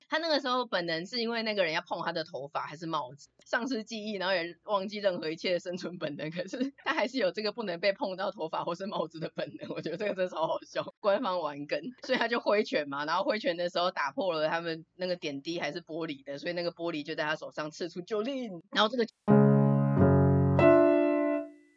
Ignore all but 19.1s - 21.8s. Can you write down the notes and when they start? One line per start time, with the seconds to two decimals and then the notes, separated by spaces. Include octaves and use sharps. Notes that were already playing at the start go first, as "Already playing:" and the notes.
19.28 C#3 G#3
19.97 F#2 C#3
20.59 D4 F4 E5